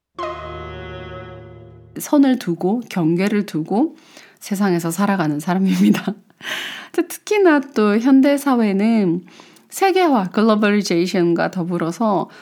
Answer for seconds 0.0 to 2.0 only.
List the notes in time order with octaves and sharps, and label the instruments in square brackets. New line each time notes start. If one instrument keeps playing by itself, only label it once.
[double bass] D#2 A2 [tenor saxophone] F#3 [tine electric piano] F4 [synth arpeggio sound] D#5 C6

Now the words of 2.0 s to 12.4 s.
선을 두고 경계를 두고 세상에서 살아가는 사람입니다. 특히나 또 현대 사회는 세계화, globalization과 더불어서